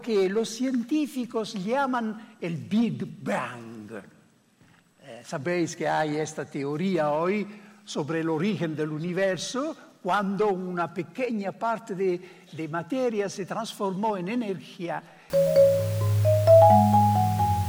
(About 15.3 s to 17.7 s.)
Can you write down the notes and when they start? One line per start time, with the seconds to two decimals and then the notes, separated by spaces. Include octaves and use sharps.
15.32 E3 C#5
15.46 D#5
15.56 G#2 C#5
15.79 G#2
16.01 G#2
16.24 G#2 D#5
16.47 G#2 E5
16.62 G#5
16.70 G#3 F#5
16.93 G#2 G#5
17.15 E3 F#5
17.39 F#2 G#5